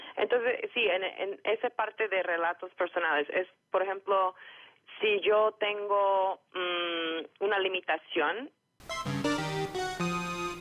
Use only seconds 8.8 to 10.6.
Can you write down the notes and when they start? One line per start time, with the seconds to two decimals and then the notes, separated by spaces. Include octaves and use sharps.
8.90 E5 C6
9.05 G2 C#3
9.24 D4 A#4 D5
9.38 D#3 G4
9.75 F#4 F#5
10.00 F3 D#6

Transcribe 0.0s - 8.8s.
Entonces, sí, en, esa parte de relatos personales, es, por ejemplo, si yo tengo mm, una limitación